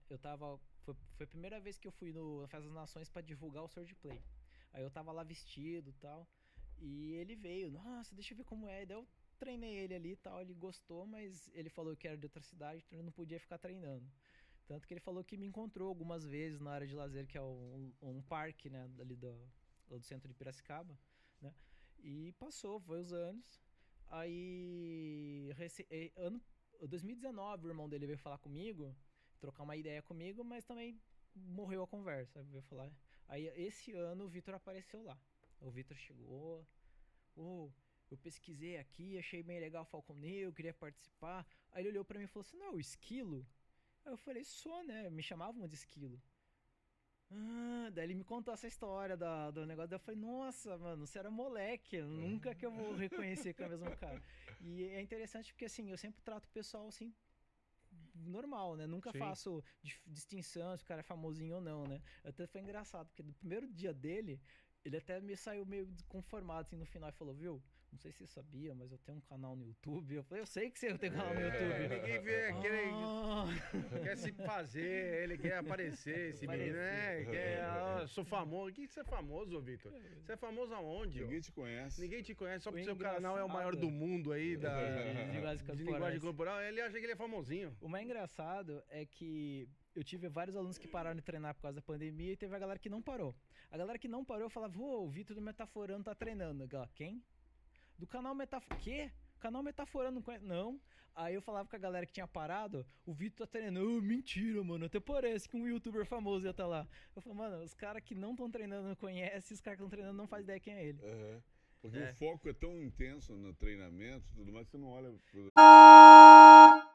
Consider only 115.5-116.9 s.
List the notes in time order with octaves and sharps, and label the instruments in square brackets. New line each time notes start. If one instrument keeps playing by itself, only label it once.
[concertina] D#4 G#5 F6